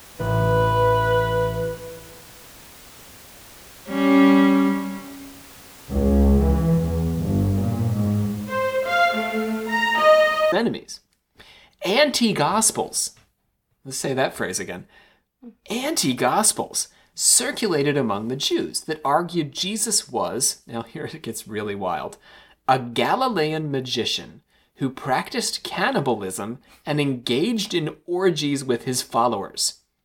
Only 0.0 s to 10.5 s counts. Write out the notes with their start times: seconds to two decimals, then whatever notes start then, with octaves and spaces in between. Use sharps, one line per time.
0.19 A1 B4
3.88 G3 C#4
5.89 C#2
6.42 E3
6.77 E2
7.18 G1
7.60 A#2
7.91 G#2
8.49 C5
8.86 F5
9.14 A3
9.68 A#5
9.98 D#5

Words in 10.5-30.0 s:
enemies. Anti Gospels, let's say that phrase again. Anti Gospels circulated among the Jews that argued Jesus was, now here it gets really wild, a Galilean magician who practiced cannibalism and engaged in orgies with his followers.